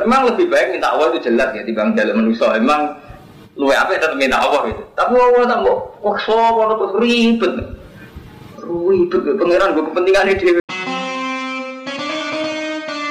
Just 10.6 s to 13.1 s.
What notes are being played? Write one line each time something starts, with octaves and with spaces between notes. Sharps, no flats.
F#3
C4
C#4
D4
D#4
D4
D#4
D#4
D4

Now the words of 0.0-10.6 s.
Memang lebih baik minta Allah itu jelas ya dibanding dalam manusia. Memang lu apa tetap minta Allah itu. Tapi Allah tak mau wakso kalau terus ribet. Ribet pengiran gue kepentingan dia itu.